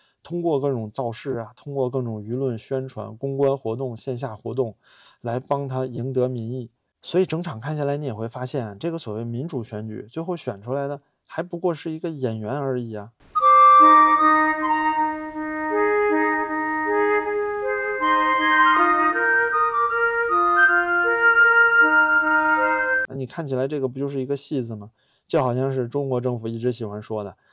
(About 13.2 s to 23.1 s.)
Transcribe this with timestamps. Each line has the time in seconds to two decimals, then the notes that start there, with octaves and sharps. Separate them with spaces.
13.34 D#6
13.41 C5 D6
13.80 D#4
14.17 D#4 D#6
14.55 D#4
14.61 C6
14.68 A#5
14.94 D#4
15.33 D#4
15.70 G#4
16.09 D#4
16.47 D#4
16.85 G#4
17.23 G#4
17.62 C5
17.99 D#4 C6
18.37 D#4 G#6
18.53 G6
18.65 F6
18.75 F4 D#6
19.14 A#4 G6
19.52 A#4 D#6
19.71 D6
19.90 A#4 F6
20.29 F4 D#6
20.58 G6
20.67 F4 F6
21.04 A#4
21.43 A#4
21.81 D#4
22.19 D#4
22.58 C5 F6
22.77 G6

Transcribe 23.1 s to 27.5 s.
你看起来这个不就是一个戏子吗？就好像是中国政府一直喜欢说的